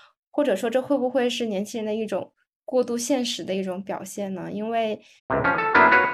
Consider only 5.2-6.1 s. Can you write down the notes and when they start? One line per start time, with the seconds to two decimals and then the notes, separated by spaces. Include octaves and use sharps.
5.30 C#2 C3
5.44 F3 C#4
5.58 A4
5.75 F#2 A#3 B3 D4 E4 F4
5.91 F4 F#4 B4 C#5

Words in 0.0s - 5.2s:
或者说，这会不会是年轻人的一种过度现实的一种表现呢？因为